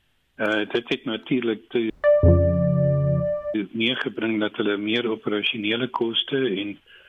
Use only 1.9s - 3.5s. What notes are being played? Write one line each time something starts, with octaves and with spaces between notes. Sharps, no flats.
D5
F2 C#3 F3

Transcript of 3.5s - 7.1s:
meegebring dat hulle meer operasionele koste en